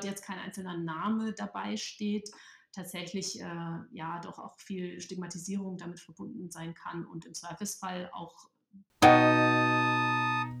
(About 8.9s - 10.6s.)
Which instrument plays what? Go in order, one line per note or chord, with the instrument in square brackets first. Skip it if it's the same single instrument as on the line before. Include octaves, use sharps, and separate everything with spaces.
[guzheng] B2 [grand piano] D#4 [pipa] C#5 F#5 G5 [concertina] A5 D#6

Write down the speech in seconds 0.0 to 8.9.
jetzt kein einzelner Name dabei steht, tatsächlich äh, ja doch auch viel Stigmatisierung damit verbunden sein kann und im Zweifelsfall auch